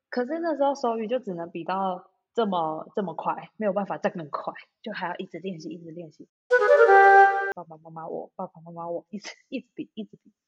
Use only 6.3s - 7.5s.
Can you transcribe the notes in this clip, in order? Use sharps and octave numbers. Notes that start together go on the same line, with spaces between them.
B4
G#4
D5
A#4
G4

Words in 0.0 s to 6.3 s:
可是那时候手语就只能比到这么这么快，没有办法再更快，就还要一直练习，一直练习。